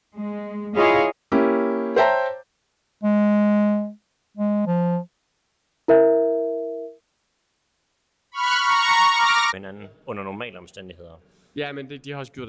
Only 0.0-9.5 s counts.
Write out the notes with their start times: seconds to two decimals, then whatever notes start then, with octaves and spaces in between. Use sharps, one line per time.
0.17 G#3
0.76 E4 F4 G#4 C#5 D#5 F5
1.32 A#3 C#4 E4 G4
1.96 C5 C#5 E5 G5 A5 A#5
3.03 G#3
4.37 G#3
4.67 F3
5.88 E4 A#4 E5
8.32 B5 C#6 F6 F#6
8.63 A#5 C#6
9.10 D6 F6 A#6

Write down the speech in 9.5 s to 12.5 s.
hinanden under normale omstændigheder. Ja, men det, de har også gjort